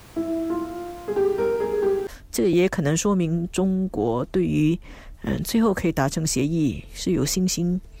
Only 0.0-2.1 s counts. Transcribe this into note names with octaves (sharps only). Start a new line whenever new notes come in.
E4
F4
G#4
G4
A#4
G#4
G4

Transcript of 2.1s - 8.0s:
这也可能说明中国对于嗯最后可以达成协议是有信心，